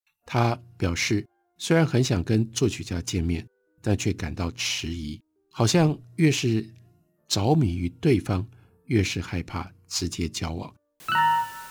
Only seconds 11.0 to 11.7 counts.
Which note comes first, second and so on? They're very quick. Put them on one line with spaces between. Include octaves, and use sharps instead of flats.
E6 F#6 A#5 A6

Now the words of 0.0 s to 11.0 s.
他表示，虽然很想跟作曲家见面，但却感到迟疑，好像越是着迷于对方，越是害怕直接交往。